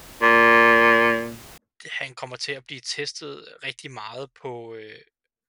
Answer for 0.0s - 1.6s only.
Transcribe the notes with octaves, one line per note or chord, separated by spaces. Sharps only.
A#2